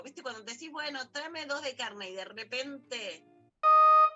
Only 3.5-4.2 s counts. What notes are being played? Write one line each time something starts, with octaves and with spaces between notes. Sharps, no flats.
D#5